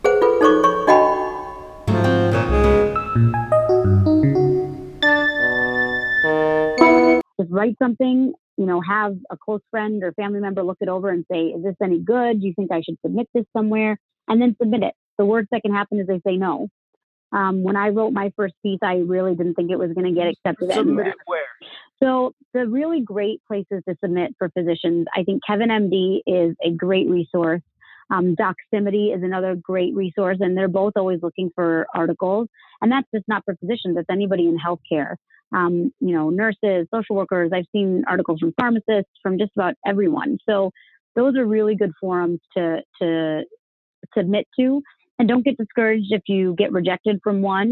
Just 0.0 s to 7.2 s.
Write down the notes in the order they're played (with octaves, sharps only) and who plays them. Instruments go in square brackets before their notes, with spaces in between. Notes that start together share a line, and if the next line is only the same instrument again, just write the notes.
[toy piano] G#4 B4 C5 F#5
F4 A4 B4
D#4 A4 C5 C#5 C#6 D6
C#5 C#6
D4 F#4 D#5 F#5 G5 B5
[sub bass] G#2 [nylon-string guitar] C#3 F#3 A3 [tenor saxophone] F3
[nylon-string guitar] C4 F#4 G5
[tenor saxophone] A#2 [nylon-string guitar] D#3 D#4 C#5
[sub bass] C2 [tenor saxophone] G#3
[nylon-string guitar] C#3 B3 F#4
[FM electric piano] E6
A#2
G#5
D#5
F#4
G2
D#4
C#3
F#4
[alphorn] D4 [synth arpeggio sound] A6
[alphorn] B2
D#3
[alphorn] B3 [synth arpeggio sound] E4 C#7